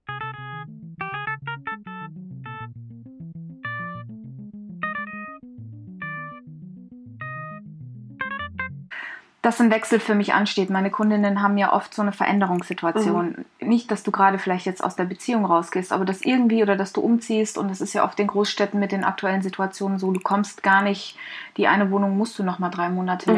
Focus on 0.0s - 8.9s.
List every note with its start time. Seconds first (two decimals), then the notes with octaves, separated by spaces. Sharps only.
0.08 C3 G#4
0.21 C3 A4
0.34 C3 G#4
0.53 D#3
0.68 A3
0.82 E3
0.98 E3 G4
1.12 C#3 G#4
1.27 C#3 A4
1.42 C#3
1.47 A#4
1.56 C#4
1.67 A4
1.71 G#3
1.86 F#3 A4
2.01 D#3
2.16 F#3
2.31 C3
2.46 A#2 A4
2.60 A#2
2.75 A#2
2.90 A#3
3.06 C4
3.20 E3
3.35 E3
3.49 C4
3.65 A#2 D5
3.79 F3
3.95 A#2
4.09 A3
4.24 C3
4.38 G#3
4.53 G#3
4.69 F3
4.83 G#3 D#5
4.95 G#3 D5
5.07 D#5
5.13 G#3
5.28 C#4
5.43 B3
5.58 A2
5.72 D4
5.87 F#3
6.02 D#3 D5
6.17 B3
6.31 B3
6.47 D#3
6.62 F#3
6.76 B3
6.91 B3
7.06 A2
7.21 C3 D#5
7.36 D#3
7.51 G#3
7.66 D#3
7.80 B2
7.95 G#3
8.10 C#4
8.21 G#3 C5
8.31 C#5
8.39 F2 D5
8.55 F#3 C5
8.69 C#3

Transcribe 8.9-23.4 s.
dass ein Wechsel für mich ansteht. Meine Kundinnen haben ja oft so eine Veränderungssituation. Mhm. Nicht, dass du gerade vielleicht jetzt aus der Beziehung rausgehst, aber dass irgendwie oder dass du umziehst und es ist ja oft in Großstädten mit den aktuellen Situationen so, du kommst gar nicht, die eine Wohnung musst du noch mal drei Monate mhm.